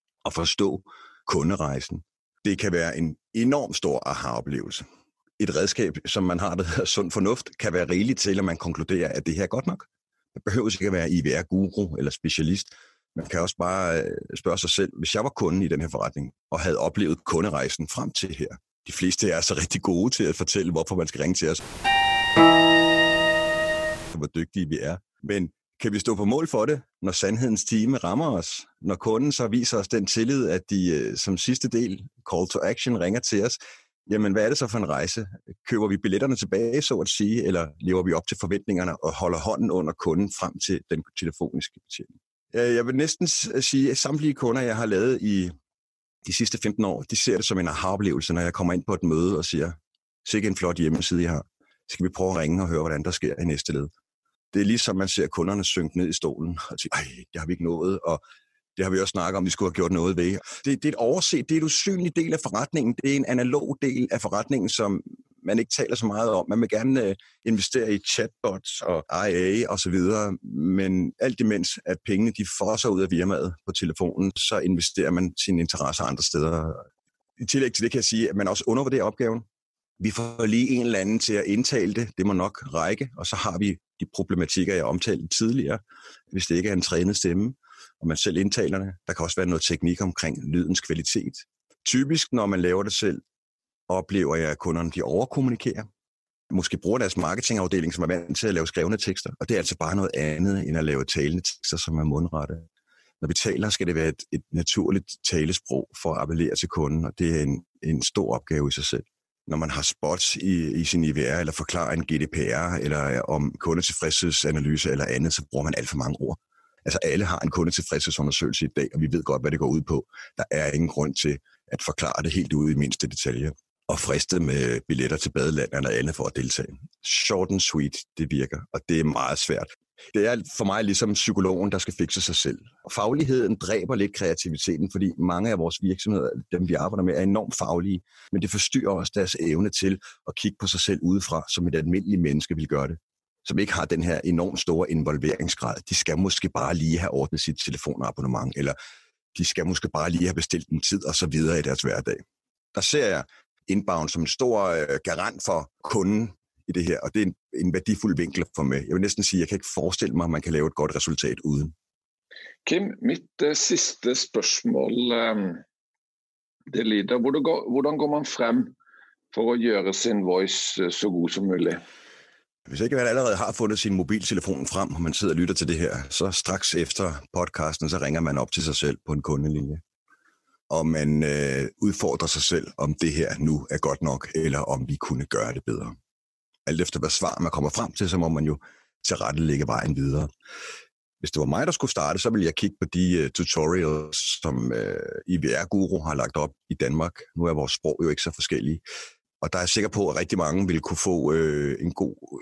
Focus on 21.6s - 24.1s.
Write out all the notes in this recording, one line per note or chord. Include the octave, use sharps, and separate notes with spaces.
G5 A#5
E3 E4 D#5